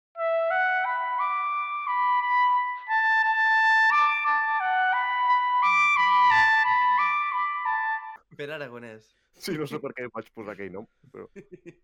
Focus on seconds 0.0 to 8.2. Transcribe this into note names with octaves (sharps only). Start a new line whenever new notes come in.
E5
F#5
B5
D6
B5
B5
A5
A5
D6
A5
F#5
B5
B5
D6
B5
A5
B5
D6
B5
A5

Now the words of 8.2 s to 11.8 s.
Per Aragonès. Sí, no sé per què vaig posar aquell nom, però...